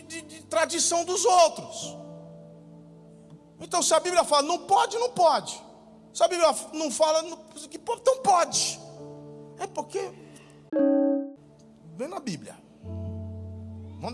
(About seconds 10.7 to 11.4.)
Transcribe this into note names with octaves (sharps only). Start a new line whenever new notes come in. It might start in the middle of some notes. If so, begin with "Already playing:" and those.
C#4 D#4 C#5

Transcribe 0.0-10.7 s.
de, de tradição dos outros. Então, se a Bíblia fala não pode, não pode. Se a Bíblia não fala que pode, então pode. É porque